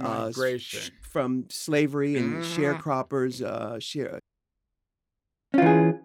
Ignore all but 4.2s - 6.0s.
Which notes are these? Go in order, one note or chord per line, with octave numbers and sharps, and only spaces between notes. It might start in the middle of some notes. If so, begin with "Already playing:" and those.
E3 C#4 F4 G#4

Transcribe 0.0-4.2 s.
uh, s- from slavery and Mhm. sharecroppers, uh, share,